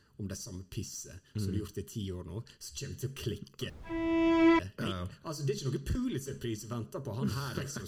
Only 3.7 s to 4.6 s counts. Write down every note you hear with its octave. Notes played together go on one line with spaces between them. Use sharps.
E4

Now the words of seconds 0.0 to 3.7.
om det samme pisset som du har gjort i ti år nå, så kommer det til å klikke.